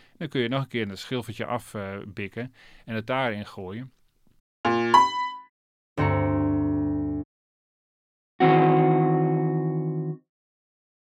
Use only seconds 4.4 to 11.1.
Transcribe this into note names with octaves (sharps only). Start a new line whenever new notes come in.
A#2
B5
D2 G2 C4 F#4 A#5 C#7
D#3 E3 C4 F#4